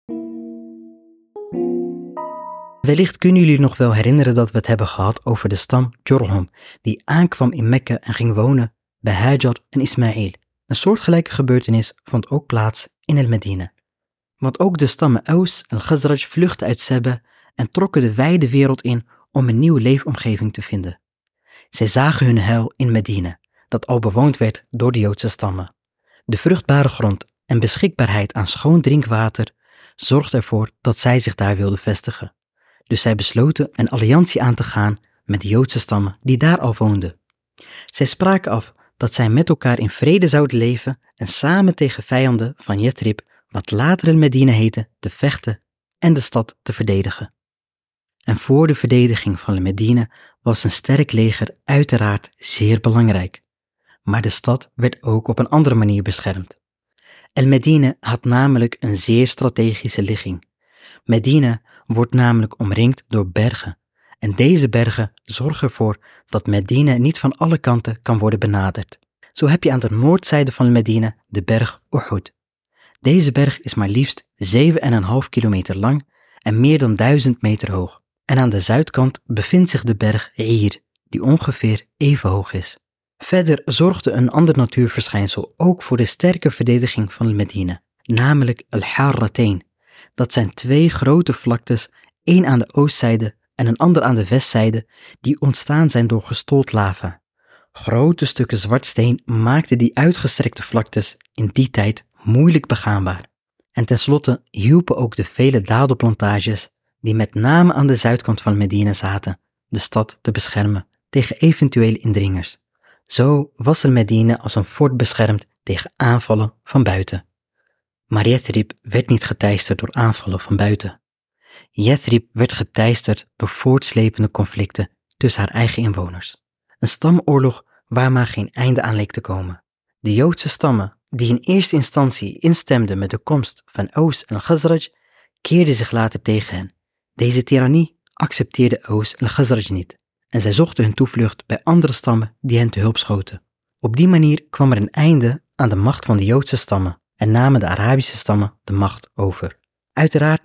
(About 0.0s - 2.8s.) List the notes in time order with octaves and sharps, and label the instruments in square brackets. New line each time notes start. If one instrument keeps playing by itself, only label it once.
[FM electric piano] A#3 E4
G#4
F3 B3 C#4 F4
D#5 A#5 B5